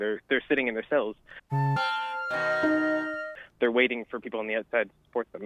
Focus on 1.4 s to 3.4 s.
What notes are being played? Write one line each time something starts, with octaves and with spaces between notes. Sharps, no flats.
C#3 A5
C4 F6
B2 D#3 D#5
D#4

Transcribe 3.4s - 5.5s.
They're waiting for people on the outside to support them.